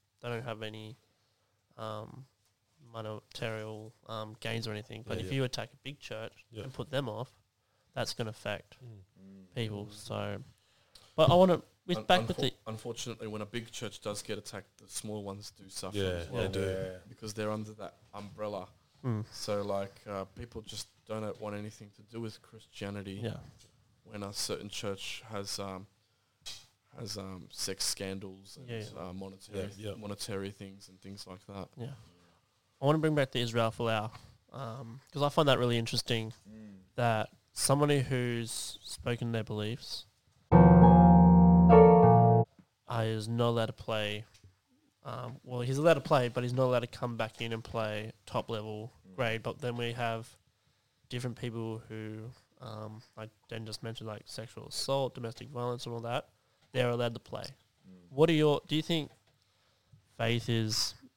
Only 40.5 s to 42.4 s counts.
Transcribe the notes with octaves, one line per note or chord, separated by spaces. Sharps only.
D#2 B2 F3
A#3 G#5
A4 A#4 C#5 D5 E5 F5
A#2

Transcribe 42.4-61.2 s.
uh, is not allowed to play. Um, well, he's allowed to play, but he's not allowed to come back in and play top level grade. But then we have different people who, um, like Dan just mentioned, like sexual assault, domestic violence, and all that. They're allowed to play. What are your? Do you think faith is